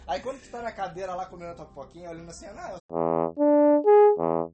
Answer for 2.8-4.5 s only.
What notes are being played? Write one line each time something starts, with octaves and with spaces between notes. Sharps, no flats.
E2
D4
G#4
E2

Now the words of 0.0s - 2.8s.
Aí quando tu tá na cadeira lá comendo a tua pipoquinha, olhando assim, ah, eu